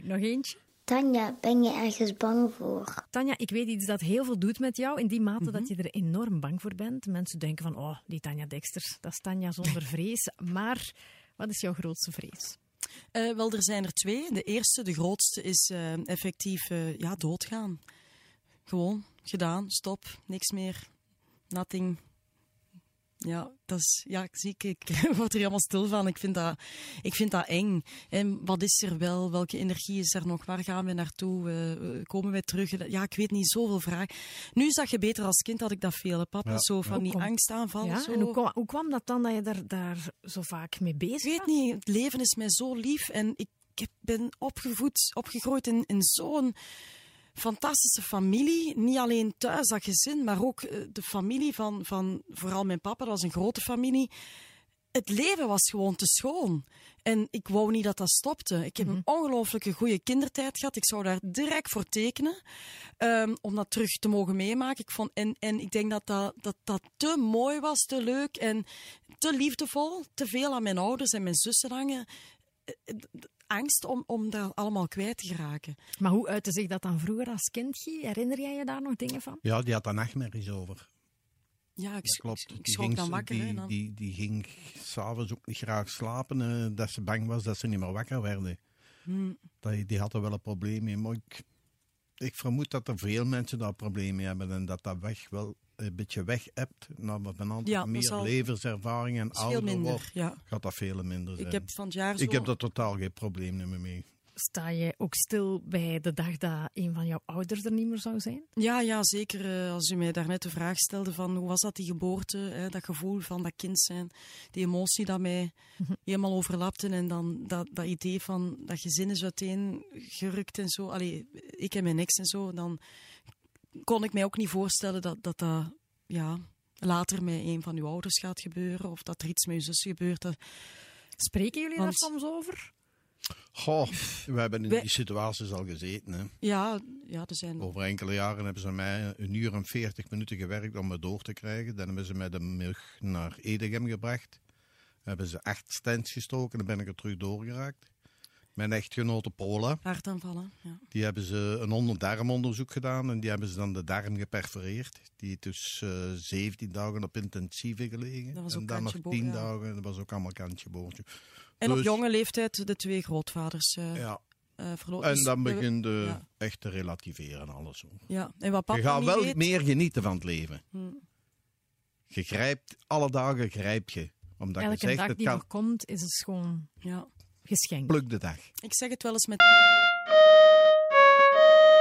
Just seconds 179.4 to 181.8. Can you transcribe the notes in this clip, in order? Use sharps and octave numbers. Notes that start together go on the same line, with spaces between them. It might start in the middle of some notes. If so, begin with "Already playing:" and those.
Already playing: F5
D#5
C#5
D#5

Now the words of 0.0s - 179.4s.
nog eentje. Tanja, ben je ergens bang voor? Tanja, ik weet iets dat heel veel doet met jou, in die mate dat je er enorm bang voor bent. Mensen denken van, oh, die Tanja Dexter, dat is Tanja zonder vrees. Maar wat is jouw grootste vrees? Eh, wel, er zijn er twee. De eerste, de grootste, is eh, effectief eh, ja, doodgaan. Gewoon, gedaan, stop, niks meer, nothing. Ja, dat is, ja, ik zie, ik, ik word er helemaal stil van. Ik vind dat, ik vind dat eng. En wat is er wel? Welke energie is er nog? Waar gaan we naartoe? Eh, komen wij terug? Ja, ik weet niet, zoveel vragen. Nu zag je beter als kind, had ik dat veel, papa. Ja. Zo van Hoe die komt- angstaanvallen. Ja, zo. en hoe kwam, hoe kwam dat dan dat je daar, daar zo vaak mee bezig Ik weet was? niet, het leven is mij zo lief en ik heb- ben opgevoed, opgegroeid in, in zo'n fantastische familie. Niet alleen thuis, dat gezin, maar ook eh, de familie van, van vooral mijn papa, dat was een grote familie. Het leven was gewoon te schoon. En ik wou niet dat dat stopte. Ik heb een ongelooflijke goede kindertijd gehad. Ik zou daar direct voor tekenen. ehm, om dat terug te mogen meemaken. Ik vond, en, en ik denk dat dat, dat dat te mooi was, te leuk en te liefdevol. Te veel aan mijn ouders en mijn zussen hangen. Angst om, om daar allemaal kwijt te geraken. Maar hoe uitte zich dat dan vroeger als kind? Herinner jij je daar nog dingen van? Ja, die had daar nachtmerries over. Ja, ik, Dat ik, klopt. ik Die schrok ging, dan wakker. die, dan. die, die ging s'avonds ook niet graag slapen, eh, dat ze bang was dat ze niet meer wakker werden. Hmm. Die, die had er wel een probleem mee. Maar ik, ik vermoed dat er veel mensen daar een probleem mee hebben en dat dat weg wel een beetje weg hebt. Nou, wat een aantal Ja, meer zal- levenservaring en ouder minder, wordt, ja. gaat dat veel minder zijn. Ik heb van het jaar zo... Ik heb daar totaal geen probleem meer mee. Sta je ook stil bij de dag dat een van jouw ouders er niet meer zou zijn? Ja, ja, zeker. eh, Als u mij daarnet de vraag stelde van hoe was dat die geboorte, hè, dat gevoel van dat kind zijn, die emotie dat mij helemaal overlapte en dan dat, dat idee van dat gezin is uiteen gerukt en zo. Allee, ik en mijn ex en zo, dan kon ik mij ook niet voorstellen dat dat, dat ja, later met een van uw ouders gaat gebeuren of dat er iets met uw zus gebeurt. Dat- Spreken jullie Want- daar soms over? Goh, we hebben in die situaties al gezeten. Hè. Ja, ja, er zijn... Over enkele jaren hebben ze mij een uur en veertig minuten gewerkt om me door te krijgen. Dan hebben ze mij de mug naar Edegem gebracht. Hebben ze acht stands gestoken en dan ben ik er terug doorgeraakt. Mijn echtgenote Paula, Hartaanvallen, ja. die hebben ze een onder-darmonderzoek gedaan en die hebben ze dan de darm geperforeerd. Die heeft dus eh 17 dagen op intensieve gelegen. Dat was en ook dan nog kantje 10 boord, ja. dagen, dat was ook allemaal kantje boordje. En op Dus- jonge leeftijd de twee grootvaders eh Ja. eh, verloren. En Dus dan begint de ja. echt te relativeren alles. Zo. Ja, en wat papa Je gaat niet wel weet- meer genieten van het leven. Je grijpt, alle dagen grijp je. Omdat Elke je zegt, dag het die kan, nog komt, is het gewoon Ja. Geschenk. pluk de dag. Ik zeg het wel eens met